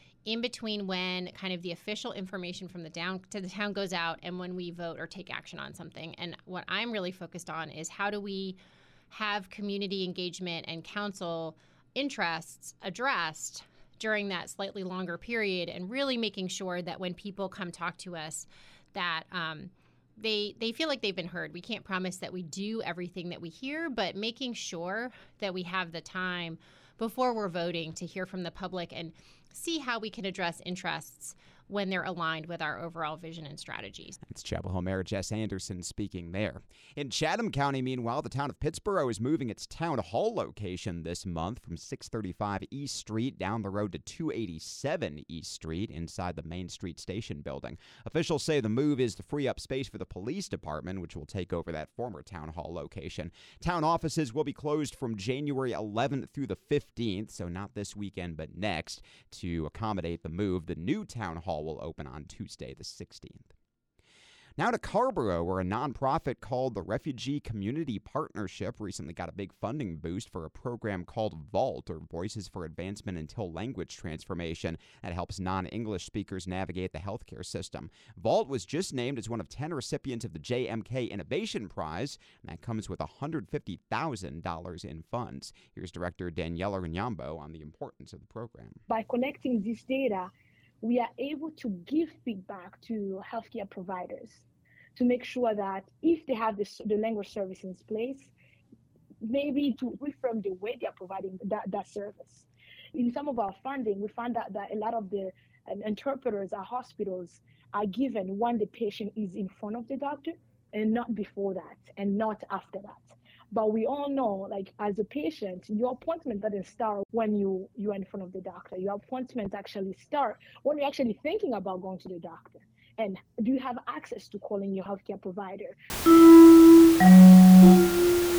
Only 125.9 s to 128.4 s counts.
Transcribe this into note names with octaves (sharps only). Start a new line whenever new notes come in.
E4
F#3
F4